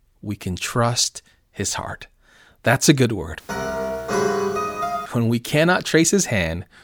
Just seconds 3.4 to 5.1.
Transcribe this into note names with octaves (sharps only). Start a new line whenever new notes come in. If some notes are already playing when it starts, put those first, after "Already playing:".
C2 A#4 F#5
G#2 C#3 F#3 G3 F#4 B5
D#5
F5